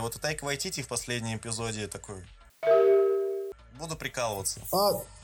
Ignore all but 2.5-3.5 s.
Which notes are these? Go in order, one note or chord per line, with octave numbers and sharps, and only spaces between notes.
G4 A#4 E5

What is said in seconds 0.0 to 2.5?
Вот и Тайка Вайтити в последнем эпизоде такой,